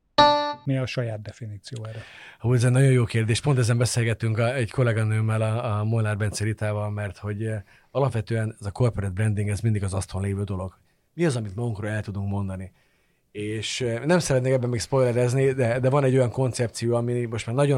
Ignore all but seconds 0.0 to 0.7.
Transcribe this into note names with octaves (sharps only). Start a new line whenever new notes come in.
D4